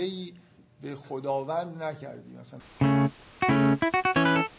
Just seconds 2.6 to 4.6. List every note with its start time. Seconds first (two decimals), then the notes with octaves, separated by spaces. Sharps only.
2.81 C#3 A3 C#4
3.42 F#4
3.49 C#3 A3 C#4 E4
3.82 E4
3.94 F#4
4.05 F#4
4.16 E3 C#4 C#5
4.25 B4
4.36 A4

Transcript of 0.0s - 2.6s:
ای به خداوند نکردی. مثلا